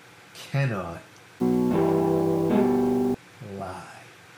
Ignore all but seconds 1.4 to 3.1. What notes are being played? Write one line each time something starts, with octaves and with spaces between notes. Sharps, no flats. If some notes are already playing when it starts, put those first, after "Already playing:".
Already playing: B2 F#3
G2 E3 G3
B2 G#3
G3